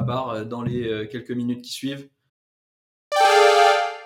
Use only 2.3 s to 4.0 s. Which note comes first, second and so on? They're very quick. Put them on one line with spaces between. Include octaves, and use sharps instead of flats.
D5 G5 A4 G#4 F5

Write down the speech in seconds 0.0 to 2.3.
part dans les quelques minutes qui suivent